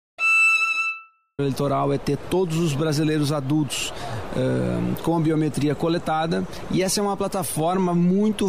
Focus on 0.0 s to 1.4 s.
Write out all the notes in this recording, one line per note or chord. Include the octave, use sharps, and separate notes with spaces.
E6